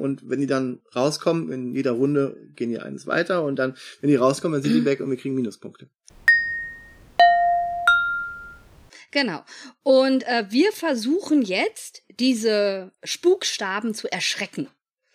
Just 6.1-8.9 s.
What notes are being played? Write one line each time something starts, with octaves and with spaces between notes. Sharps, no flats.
A#6
F5
F6